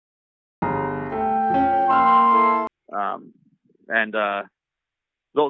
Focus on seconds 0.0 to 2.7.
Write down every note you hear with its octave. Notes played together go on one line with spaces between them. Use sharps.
G1 G#4 A#5
A3 G5
F3 C#4
A#3 B5 C6 E6 F6
E4 A4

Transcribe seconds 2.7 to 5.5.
Mm. Um, and uh, there'll